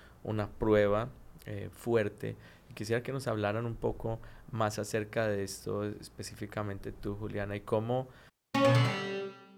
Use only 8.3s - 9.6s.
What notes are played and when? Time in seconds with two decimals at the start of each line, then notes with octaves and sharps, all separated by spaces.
8.54 C#4
8.65 B2
8.75 D3
8.85 G3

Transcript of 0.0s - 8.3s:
una prueba eh, fuerte. Quisiera que nos hablaran un poco más acerca de esto, específicamente tú, Juliana, y cómo